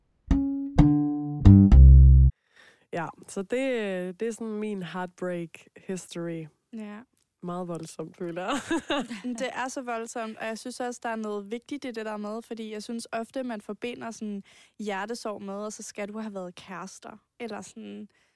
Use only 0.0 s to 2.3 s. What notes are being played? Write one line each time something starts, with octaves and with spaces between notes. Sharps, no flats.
C#4
D3
G2
C2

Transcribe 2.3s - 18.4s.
ja. Så det, det er sådan min heartbreak history. Ja. Meget voldsomt, føler jeg. Det er så voldsomt, og jeg synes også, der er noget vigtigt i det der med, fordi jeg synes ofte, man forbinder sådan hjertesorg med, og så skal du have været kærester, eller sådan.